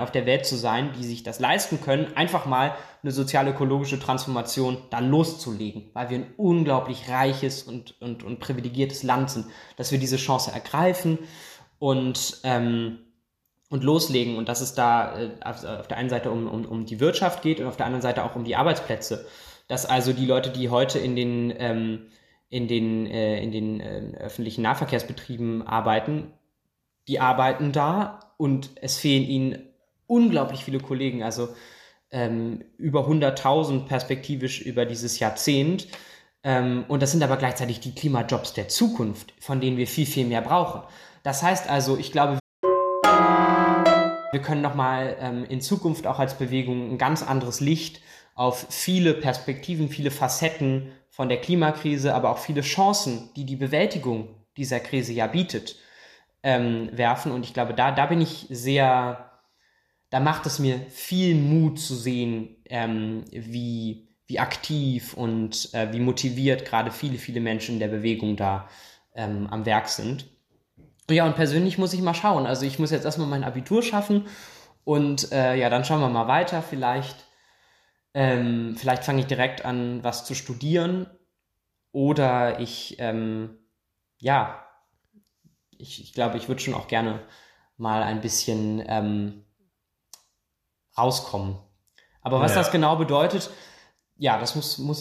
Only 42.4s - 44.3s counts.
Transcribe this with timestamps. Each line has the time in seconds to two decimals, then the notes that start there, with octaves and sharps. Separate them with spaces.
42.63 F#4 C#5 C6
43.04 F3 F#3 E4 G#4 D#5 F6
43.86 E5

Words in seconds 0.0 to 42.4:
auf der Welt zu sein, die sich das leisten können, einfach mal eine sozial-ökologische Transformation dann loszulegen, weil wir ein unglaublich reiches und, und, und privilegiertes Land sind, dass wir diese Chance ergreifen und, ähm, und loslegen und dass es da äh, auf, auf der einen Seite um, um, um die Wirtschaft geht und auf der anderen Seite auch um die Arbeitsplätze. Dass also die Leute, die heute in den ähm, in den, äh, in den äh, öffentlichen Nahverkehrsbetrieben arbeiten, die arbeiten da und es fehlen ihnen unglaublich viele Kollegen, also ähm, über 100.000 perspektivisch über dieses Jahrzehnt. Ähm, und das sind aber gleichzeitig die Klimajobs der Zukunft, von denen wir viel, viel mehr brauchen. Das heißt also, ich glaube,